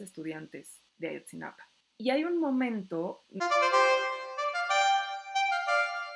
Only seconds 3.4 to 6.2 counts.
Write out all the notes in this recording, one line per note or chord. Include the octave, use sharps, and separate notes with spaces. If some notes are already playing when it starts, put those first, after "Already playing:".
F4
D5
C5
G4 C5
D5
F5
D5 G5
G5
F5
D5 F5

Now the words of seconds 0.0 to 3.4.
estudiantes de Ayotzinapa. Y hay un momento